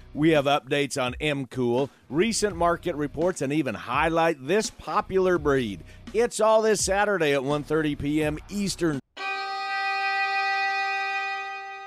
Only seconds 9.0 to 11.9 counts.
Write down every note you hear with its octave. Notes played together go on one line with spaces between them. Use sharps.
G4 D#6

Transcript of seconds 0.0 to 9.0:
We have updates on MCOOL, recent market reports, and even highlight this popular breed. It's all this Saturday at 1:30 p.m. Eastern